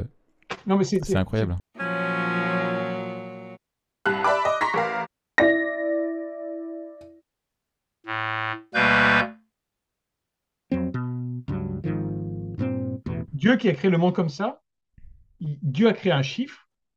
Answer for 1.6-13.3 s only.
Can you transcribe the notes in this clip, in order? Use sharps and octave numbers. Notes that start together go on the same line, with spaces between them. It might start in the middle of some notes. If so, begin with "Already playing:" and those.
A#2 F3 F#3 C#4
C2 G2 F#6
D5 E5 A5 B5 D6
D#5
A#5 C6 C#6 A#6 B6
A1 A#4 F5
E4 D5 A#6
A2
D2 B2 G3 A#3 B4 G6
F2 F#3 C4
B2
C#2 G2 F#3
G#1 G#2 D#3 F3
G2 A#2 B3 C4
A1 E2 B2 E3